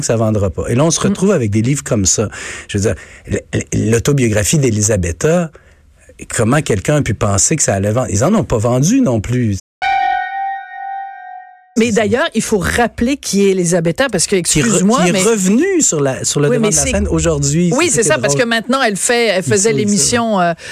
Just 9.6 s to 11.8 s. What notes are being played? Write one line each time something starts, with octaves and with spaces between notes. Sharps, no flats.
F#5 G5 A#6